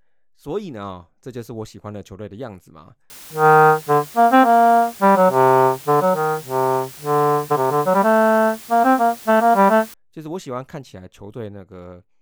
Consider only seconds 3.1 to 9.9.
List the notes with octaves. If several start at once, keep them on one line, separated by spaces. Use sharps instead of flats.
D#3
D3
A#3
C4
A#3
G3
F#3
C3
D3
F#3
D#3
C3
D3
D3
C3
D3
F#3
G3
A3
A#3
C4
A#3
A3
A#3
G3
A3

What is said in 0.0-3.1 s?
所以呢，这就是我喜欢的球队的样子嘛，